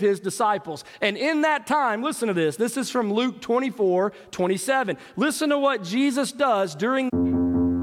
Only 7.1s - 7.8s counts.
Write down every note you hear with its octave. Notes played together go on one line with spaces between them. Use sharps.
F2
F2
F2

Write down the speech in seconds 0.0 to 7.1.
his disciples. And in that time, listen to this. This is from Luke 24 27. Listen to what Jesus does during